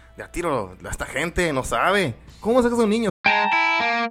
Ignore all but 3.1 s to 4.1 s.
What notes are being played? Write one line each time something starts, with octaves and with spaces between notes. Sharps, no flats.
G#3 G5 A5 A#5
E4
A#3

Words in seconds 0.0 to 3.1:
de a tiro, esta gente no sabe. ¿Cómo sacas a un niño?